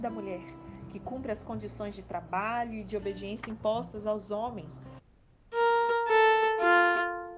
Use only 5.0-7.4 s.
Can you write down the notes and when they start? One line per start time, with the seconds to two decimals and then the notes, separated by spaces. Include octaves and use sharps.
5.54 A#4
6.08 A4
6.60 F4